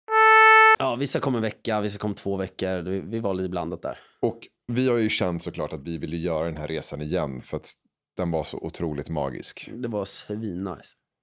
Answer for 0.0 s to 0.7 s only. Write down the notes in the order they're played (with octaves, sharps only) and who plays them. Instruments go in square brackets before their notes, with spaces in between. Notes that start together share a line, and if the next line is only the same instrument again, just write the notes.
[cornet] A4